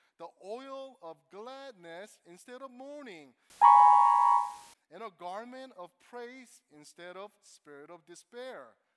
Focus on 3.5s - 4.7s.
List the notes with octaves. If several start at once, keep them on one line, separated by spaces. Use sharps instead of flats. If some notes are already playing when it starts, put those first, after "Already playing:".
G#5 A#5 B5 C#6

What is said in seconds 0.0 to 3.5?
the oil of gladness instead of mourning